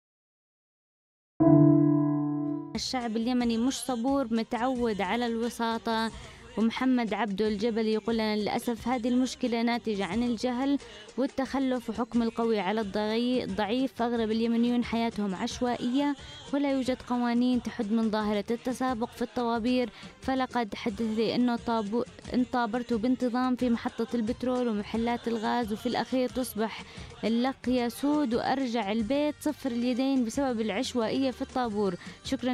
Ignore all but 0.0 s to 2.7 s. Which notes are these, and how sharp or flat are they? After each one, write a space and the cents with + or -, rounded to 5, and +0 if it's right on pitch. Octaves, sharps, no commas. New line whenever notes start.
D3 +0 E4 +0